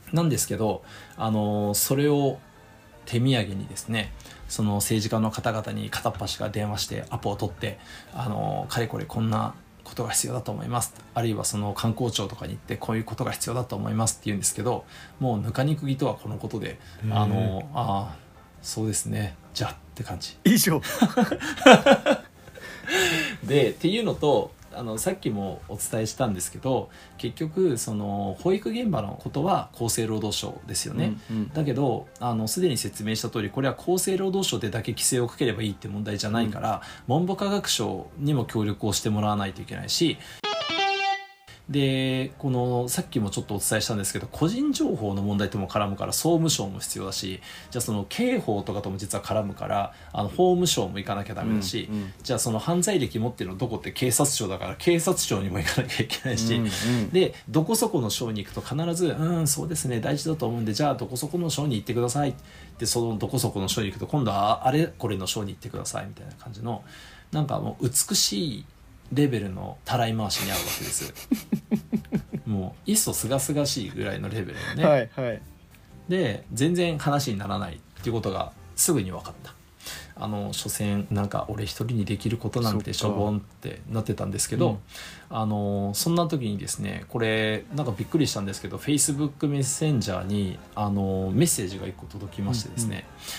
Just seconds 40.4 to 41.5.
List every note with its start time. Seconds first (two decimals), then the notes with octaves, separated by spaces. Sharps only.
40.44 G#4
40.53 E5
40.61 D5
40.70 E4
40.78 G4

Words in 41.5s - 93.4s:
でこのさっきもちょっとお伝えしたんですけど個人情報の問題とも絡むから総務省も必要だしじゃあその刑法とかとも実は絡むからあの法務省も行かなきゃダメだし、うんうんじゃあその犯罪歴持ってるのどこって警察庁だから警察庁にも行かなきゃいけないし、うんうん。でどこそこの省に行くと必ず「うんそうですね大事だと思うんでじゃあどこそこの省に行ってください」でそのどこそこの省に行くと今度はあれこれの省に行ってくださいみたいな感じのなんかもう美しいレベルのたらい回しに合うわけです。もういっそすがすがしいぐらいのレベルのね、はいはい。で全然話にならないっていうことがすぐに分かった。あの所詮なんか俺一人にできることなんてしょぼんってなってたんですけど、うん。あのそんな時にですねこれなんかびっくりしたんですけど Facebook メッセンジャーにあのメッセージが1個届きましてですね、